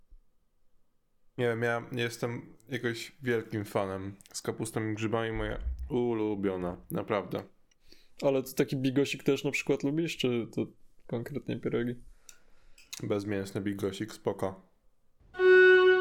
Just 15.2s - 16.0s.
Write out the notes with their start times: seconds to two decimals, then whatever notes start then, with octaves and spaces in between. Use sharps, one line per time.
15.37 F#4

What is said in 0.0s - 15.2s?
Nie wiem, ja jestem jakoś wielkim fanem. Z kapustą i grzybami moja ulubiona, naprawdę. Ale to taki bigosik też na przykład lubisz, czy to konkretnie pierogi? Bezmięsny bigosik, spoko.